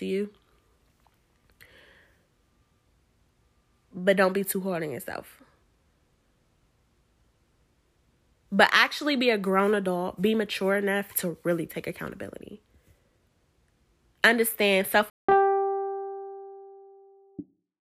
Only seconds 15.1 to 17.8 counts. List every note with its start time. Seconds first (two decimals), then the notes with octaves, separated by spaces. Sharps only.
15.28 G4 G5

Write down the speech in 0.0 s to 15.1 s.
you. But don't be too hard on yourself. But actually be a grown adult, be mature enough to really take accountability. Understand, self